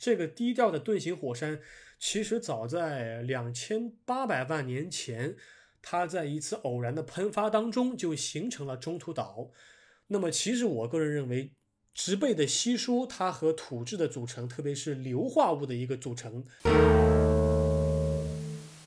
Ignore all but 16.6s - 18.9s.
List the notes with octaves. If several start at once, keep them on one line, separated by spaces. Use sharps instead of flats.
D#2 D#3 A3 A#4